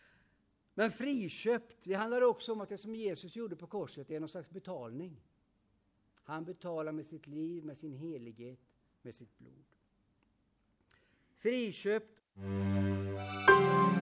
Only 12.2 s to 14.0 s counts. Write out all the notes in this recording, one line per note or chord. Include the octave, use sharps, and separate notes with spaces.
G2 G3
F#5 D6 E6
C#3 F3 G3 G4 C6 G6